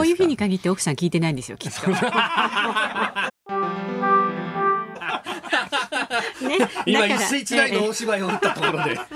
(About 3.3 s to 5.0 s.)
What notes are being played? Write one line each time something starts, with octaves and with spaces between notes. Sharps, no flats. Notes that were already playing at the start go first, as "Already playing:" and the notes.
G3 G4
F3
G3
B3
B3 G4
E3
F3
G3
A3 G4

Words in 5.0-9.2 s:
ね、 今一世一代の大芝居を打ったところで。